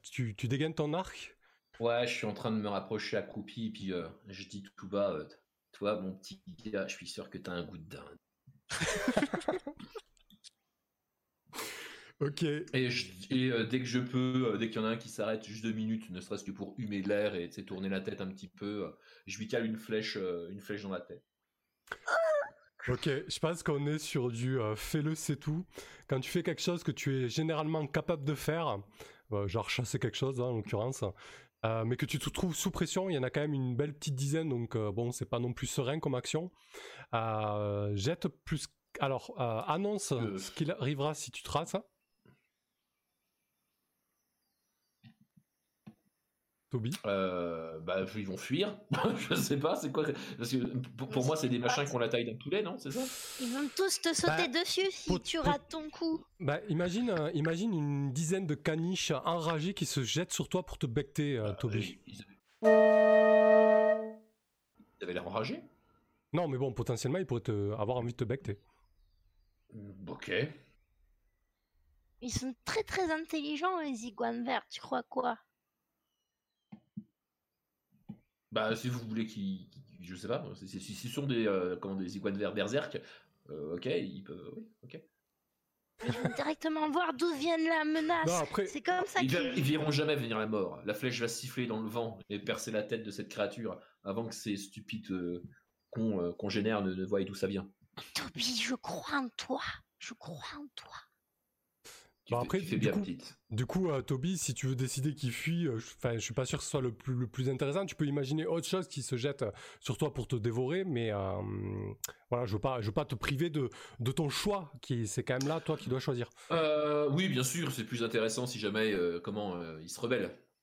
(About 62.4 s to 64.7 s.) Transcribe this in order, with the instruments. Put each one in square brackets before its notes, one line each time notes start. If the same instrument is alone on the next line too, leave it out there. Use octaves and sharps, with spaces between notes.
[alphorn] A3 [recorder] D#5